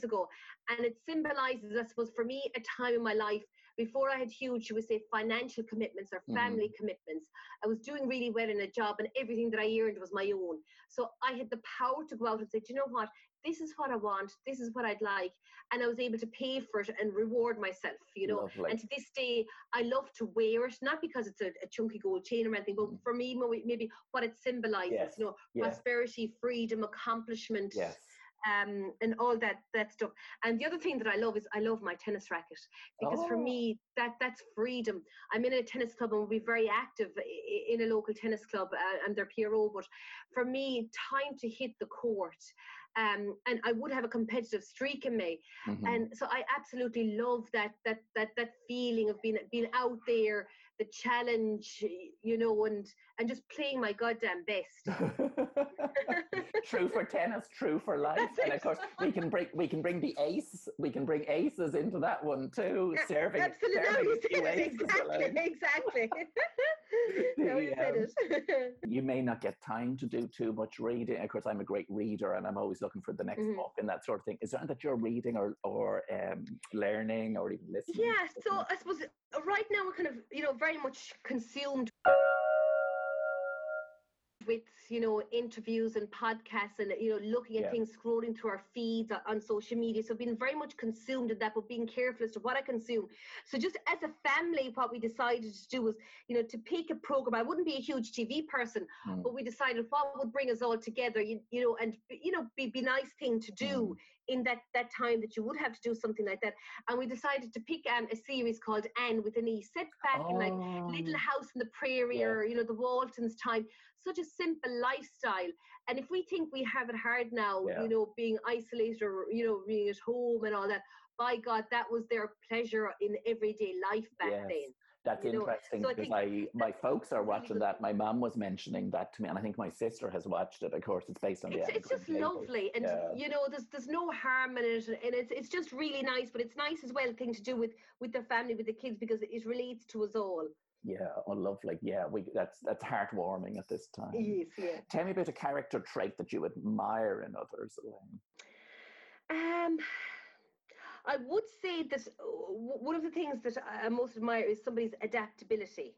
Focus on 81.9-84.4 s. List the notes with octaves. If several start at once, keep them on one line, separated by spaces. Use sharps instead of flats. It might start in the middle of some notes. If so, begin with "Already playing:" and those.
C#5 D#5 F#5 F6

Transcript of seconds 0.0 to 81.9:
ago, and it symbolizes, I suppose, for me, a time in my life before I had huge, should we say, financial commitments or family commitments. I was doing really well in a job, and everything that I earned was my own. So I had the power to go out and say, "Do you know what? This is what I want. This is what I'd like, and I was able to pay for it and reward myself. You know, Lovely. and to this day, I love to wear it, not because it's a, a chunky gold chain or anything, but Mm. for me, maybe what it symbolizes, Yes. you know, prosperity, freedom, accomplishment, Yes. um, and all that that stuff. And the other thing that I love is I love my tennis racket because for Oh. me that that's freedom. I'm in a tennis club and will be very active in a local tennis club uh, and their PRO. But for me, time to hit the court. Um, and I would have a competitive streak in me, Mhm. and so I absolutely love that that that that feeling of being being out there, the challenge, you know, and and just playing my goddamn best. true for tennis, true for life, and of course we can bring we can bring the ace, we can bring aces into that one too. Serving, Absolutely, no, you said it exactly, exactly. no, you said it. you may not get time to do too much reading. Of course, I'm a great reader, and I'm always looking for the next Mhm. book and that sort of thing. Is there anything that you're reading or or um, learning or even listening? yeah, so I suppose uh, right now we're kind of you know very much consumed